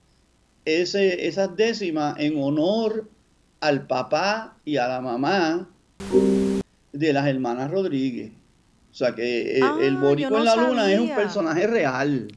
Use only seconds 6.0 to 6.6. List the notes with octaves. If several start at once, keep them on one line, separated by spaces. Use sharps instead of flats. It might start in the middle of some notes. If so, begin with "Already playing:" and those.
Already playing: G3
G3 C4 G4 A#4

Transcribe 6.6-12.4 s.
de las hermanas Rodríguez. O sea que eh, el ah, Boricua en la Luna es un personaje real.